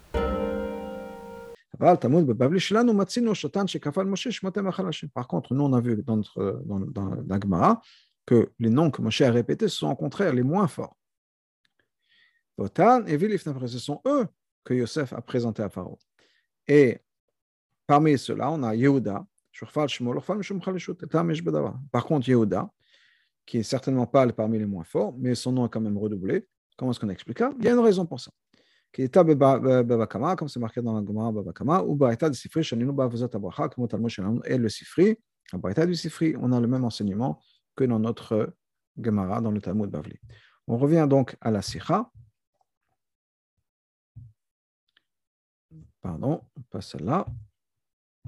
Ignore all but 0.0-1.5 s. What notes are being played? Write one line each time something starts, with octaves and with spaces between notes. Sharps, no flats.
F#3 G#3 C4 D4 A#4